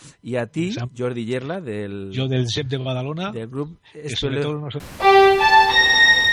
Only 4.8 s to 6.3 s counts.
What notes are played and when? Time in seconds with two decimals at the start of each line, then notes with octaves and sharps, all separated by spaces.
5.03 G4
5.41 A5
5.71 A#6